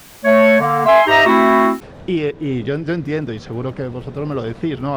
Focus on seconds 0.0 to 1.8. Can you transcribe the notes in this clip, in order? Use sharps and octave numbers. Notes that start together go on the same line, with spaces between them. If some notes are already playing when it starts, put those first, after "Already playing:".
A3 C#5
D3 A#3
E5 G#5 C6
G#2 D#4 G4 D#5 E5 A#5
A3 C4 E4 F#4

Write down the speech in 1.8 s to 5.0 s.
Y, y yo, yo entiendo, y seguro que vosotros me lo decís, ¿no?